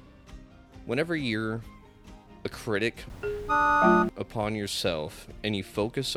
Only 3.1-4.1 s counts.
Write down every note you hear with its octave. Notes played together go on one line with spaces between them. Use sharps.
G#4
D4 D#6
F#3 A3 F4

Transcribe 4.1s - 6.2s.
upon yourself and you focus